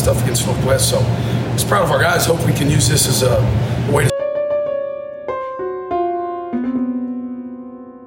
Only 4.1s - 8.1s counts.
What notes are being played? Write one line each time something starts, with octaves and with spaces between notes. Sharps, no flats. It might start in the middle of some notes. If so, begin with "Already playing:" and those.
Already playing: C#5
D5
D5
D5
C#5
C5
F#4
F4
B3
C4
B3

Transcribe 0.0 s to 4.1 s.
stuff against Northwest. So, I proud of our guys. Hope we can use this as a, a way to